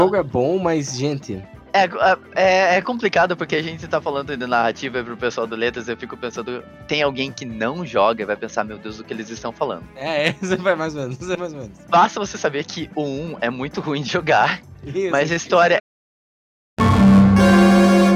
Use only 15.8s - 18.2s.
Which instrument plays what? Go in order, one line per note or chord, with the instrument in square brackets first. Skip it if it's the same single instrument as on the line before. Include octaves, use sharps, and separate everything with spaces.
[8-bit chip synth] C2 G2 [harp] A#3 A4 C#6
[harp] G3
[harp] B3 G4 C5 [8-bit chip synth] F4 C#5